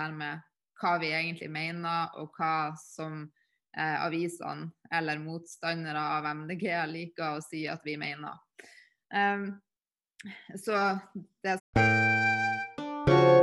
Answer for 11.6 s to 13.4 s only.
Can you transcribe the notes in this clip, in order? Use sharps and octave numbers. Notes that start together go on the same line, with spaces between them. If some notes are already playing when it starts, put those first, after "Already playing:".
A2 A#4 G5
D4
C#3 F3 F#4 C#5